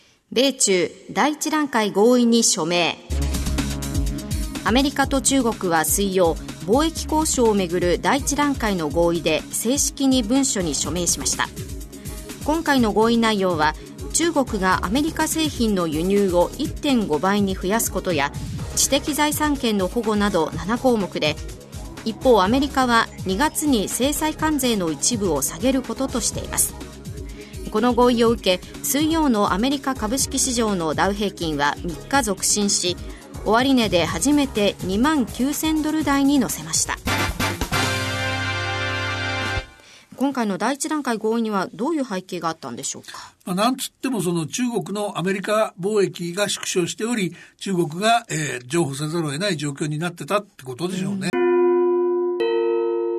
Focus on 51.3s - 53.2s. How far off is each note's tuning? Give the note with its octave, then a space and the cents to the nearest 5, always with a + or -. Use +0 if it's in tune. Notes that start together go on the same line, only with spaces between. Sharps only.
C4 -20 F4 +25
F4 +0 A#4 -25